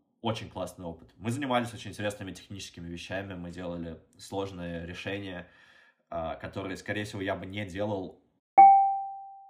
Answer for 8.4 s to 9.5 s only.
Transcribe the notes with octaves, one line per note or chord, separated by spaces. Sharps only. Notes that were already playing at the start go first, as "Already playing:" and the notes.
G5